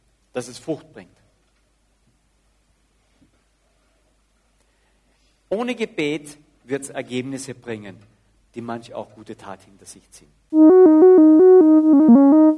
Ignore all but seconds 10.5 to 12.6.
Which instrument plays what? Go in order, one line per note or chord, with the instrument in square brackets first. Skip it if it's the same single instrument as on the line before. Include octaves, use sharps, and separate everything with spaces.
[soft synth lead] D#4
F#4
D#4
F#4
D#4
F#4
D#4
D#4
C#4
D#4
A#3
C#4
D#4